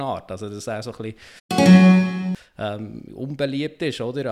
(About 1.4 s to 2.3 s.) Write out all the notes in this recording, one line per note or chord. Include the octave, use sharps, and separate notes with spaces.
F#4
C#4
F#3